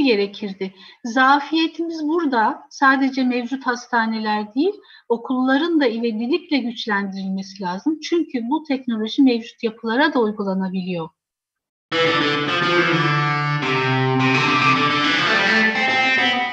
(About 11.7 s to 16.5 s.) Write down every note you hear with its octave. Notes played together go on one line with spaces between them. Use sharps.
E3
D3
D3
F3
F3
E3
D3
C3
C3
D3
C3
D3
D3
D3
E3
F3
A3
G3
A3
C4
C4
B3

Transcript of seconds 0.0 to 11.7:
gerekirdi. Zafiyetimiz burada sadece mevcut hastaneler değil, okulların da ivedilikle güçlendirilmesi lazım. Çünkü bu teknoloji mevcut yapılara da uygulanabiliyor.